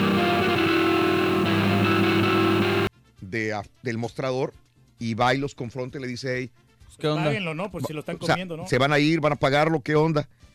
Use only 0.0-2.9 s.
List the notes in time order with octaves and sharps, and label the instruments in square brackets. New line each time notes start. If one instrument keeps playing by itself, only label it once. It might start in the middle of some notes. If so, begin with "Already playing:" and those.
Already playing: [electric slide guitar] G2 E3 G3 A#3
F4
F#4
F4
E4 F#4
E4 F#4
G#2 E3 G3 E4
F4
E4 F#4
E4 F#4
E4 F#4
F4 G4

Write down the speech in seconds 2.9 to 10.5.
de, a- del mostrador y va y los confronta y le dice, hey, Pues, ¿Qué onda? Páguenlo, ¿no? Por si lo están o sea, comiendo, ¿no? se van a ir, van a pagarlo, ¿qué onda?